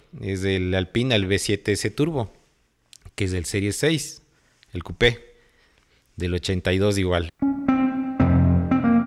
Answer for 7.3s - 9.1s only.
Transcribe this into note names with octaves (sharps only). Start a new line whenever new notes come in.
C#4
C4
F2 C3 C4
C4
A#3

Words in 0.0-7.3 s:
es el Alpina, el V7S Turbo, que es del Serie 6, el coupé, del 82 igual.